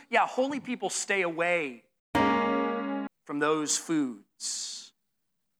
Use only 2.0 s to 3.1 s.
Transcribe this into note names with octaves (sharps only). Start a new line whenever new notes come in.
G#3 A#3 C#4